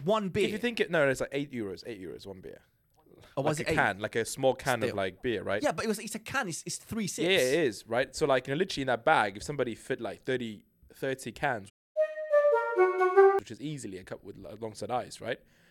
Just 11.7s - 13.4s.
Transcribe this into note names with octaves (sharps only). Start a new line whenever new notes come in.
D#5
D5
A#4
F#4
F#4
G4